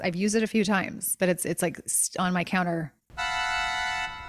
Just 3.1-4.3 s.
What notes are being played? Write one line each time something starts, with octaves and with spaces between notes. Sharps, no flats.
F5 F#5 A5 B5 E6 F#6